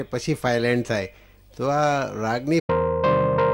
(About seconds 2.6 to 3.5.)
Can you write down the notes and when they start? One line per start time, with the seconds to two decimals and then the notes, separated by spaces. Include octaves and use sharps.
2.69 E2 A#4 C5
3.04 C3 D#3 G3 C5 D5
3.38 A#4 C5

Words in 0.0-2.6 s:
પછી ફાઇલ એન્ડ થાય. તો આ રાગની